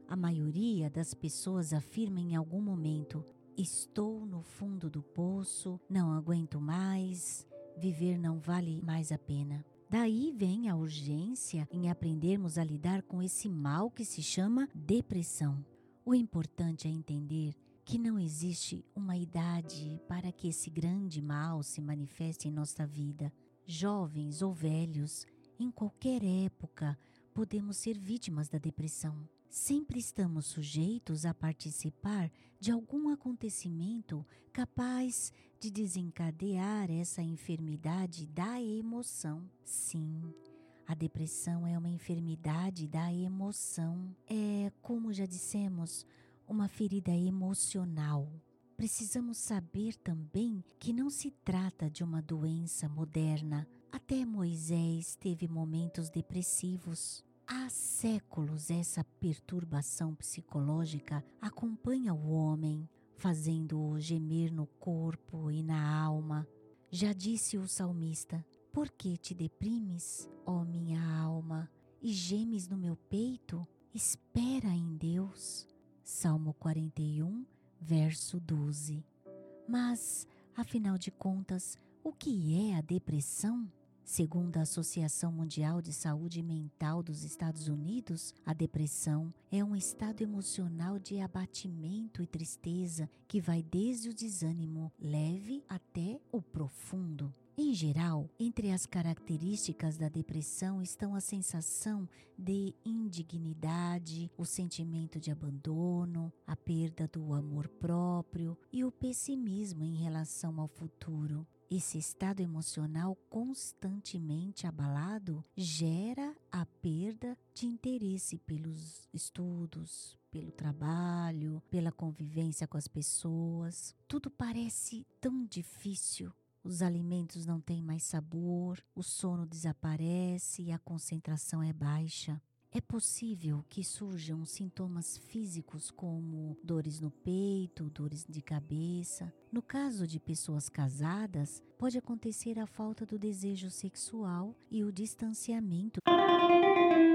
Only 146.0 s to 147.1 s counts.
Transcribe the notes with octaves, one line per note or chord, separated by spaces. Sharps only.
F4
G4
F4
F4
F4
G4
F4
E4